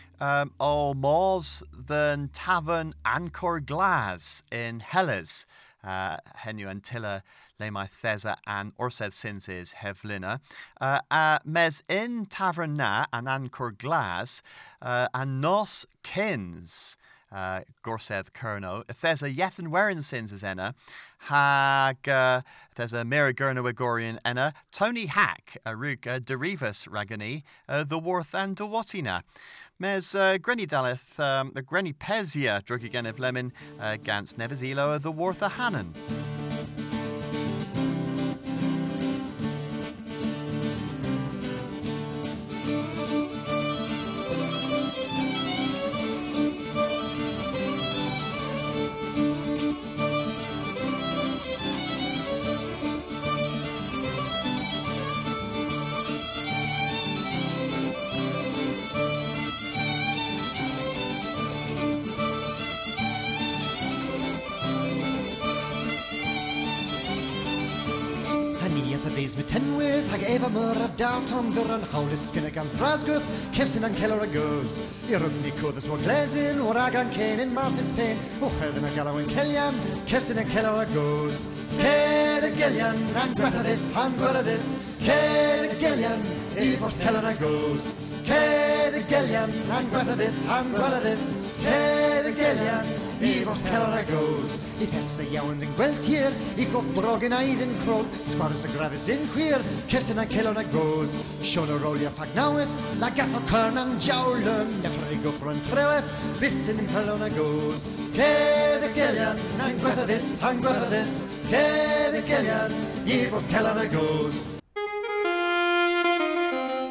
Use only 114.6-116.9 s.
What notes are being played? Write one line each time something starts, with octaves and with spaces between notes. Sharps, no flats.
G#4
G#4
A#4
G#4
F4
F4
D#4
F4
C4
C4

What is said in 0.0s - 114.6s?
um, o mors than Tavern Ancor Glas in Hellas. Uh, henu antilla le mai thesa an orsedd sinses hevlina. Uh, uh, mes in tavern na an ancor glas uh, an nos kins uh, gorsedd Kerno. There's a yethan werin sins as enna. Hag uh, there's a mira gurna agorian enna. Tony Hack a rug uh, derivus ragani uh, the worth and the watina. Mes uh, Grenny Daleth, um, Grenny Pesia, drug again of lemon, uh, Gans Nevezilo, the Worth of Hannon. Rhys Mytenwydd hag efa Myr a daw Tom ddwr Ddyran Hawlus gyda gans brasgwth Cefsyn an Celer a Goes I rwgni cwddys o glesyn O'r agan cenin Marthys Pen. O herddyn a galaw yn Celian Cefsyn an Celer a Goes Ced y Gelian An Han an gweladdus Ced y Gelian I fwrth Celer a Goes Ced y Gelian An Han an gweladdus Ced y Gelian i fod celer a goes. I thesa iawn yn gwels hir I goff drogyn aid yn crod Sgwars y grafus yn chwir Cefsyn a celer a goes. Sion o rolio ffag nawydd La gas o cyrn an jawlyn Neffr i goffro yn treweth Bysyn yn cyrlon a goes. Ced y gelian Na'n gwetha this, a'n gwetha this Ced y gelian I fod celer a goes.